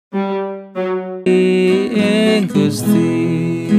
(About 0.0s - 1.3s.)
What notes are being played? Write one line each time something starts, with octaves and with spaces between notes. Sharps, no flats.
G3
F#3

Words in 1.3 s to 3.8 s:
ing Gusti